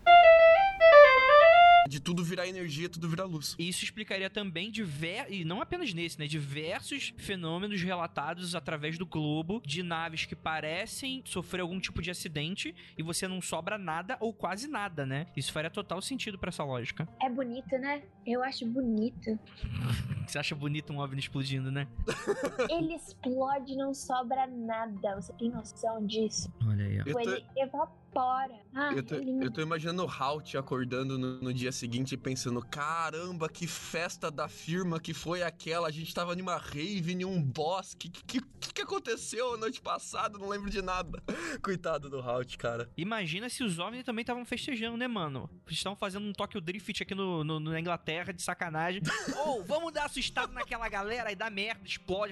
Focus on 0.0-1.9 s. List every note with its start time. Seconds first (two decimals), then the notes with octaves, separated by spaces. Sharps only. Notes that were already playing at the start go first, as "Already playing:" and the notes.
0.07 F5
0.23 E5
0.39 E5
0.55 G5
0.80 E5
0.92 D5
1.04 C5
1.16 C5
1.29 D5
1.41 E5
1.53 F5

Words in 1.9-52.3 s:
De tudo virar energia, tudo virar luz. E isso explicaria também diver... e não apenas nesse, né? Diversos fenômenos relatados através do globo de naves que parecem sofrer algum tipo de acidente e você não sobra nada ou quase nada, né? Isso faria total sentido para essa lógica. É bonito, né? Eu acho bonito. Você acha bonito um OVNI explodindo, né? Ele explode, não sobra nada. Você tem noção disso? Olha aí, ó. Ele evapora Ah, eu, tô, ele... eu tô imaginando o Halt acordando no, no, dia seguinte e pensando: caramba, que festa da firma que foi aquela. A gente tava numa rave, em um boss. Que, que, que, que aconteceu a noite passada? Não lembro de nada. Coitado do Halt, cara. Imagina se os homens também estavam festejando, né, mano? Estão fazendo um Tokyo Drift aqui no, no, na Inglaterra de sacanagem. Ou, oh, vamos dar assustado naquela galera e dá merda, explode.